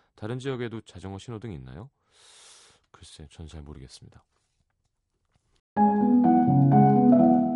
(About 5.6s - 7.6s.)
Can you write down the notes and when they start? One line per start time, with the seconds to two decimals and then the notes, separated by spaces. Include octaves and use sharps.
5.76 G#3 G#5
6.01 B3
6.24 E3 F#5
6.47 C#3
6.72 G#3 F#5
6.95 B3
7.12 E5
7.19 E3 F#5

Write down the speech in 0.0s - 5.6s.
다른 지역에도 자전거 신호등이 있나요? 글쎄, 전 잘 모르겠습니다.